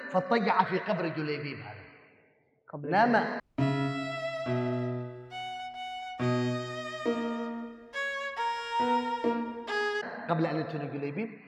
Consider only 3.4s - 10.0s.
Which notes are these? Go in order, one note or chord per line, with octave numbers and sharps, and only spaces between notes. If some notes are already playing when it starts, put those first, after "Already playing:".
C#3 E5
B2
F#5
F#5
B2 D#5
A#3
C#5
A#4
B3
A#3
G#4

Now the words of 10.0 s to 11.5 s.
قبل أن يدفنوا جليبيب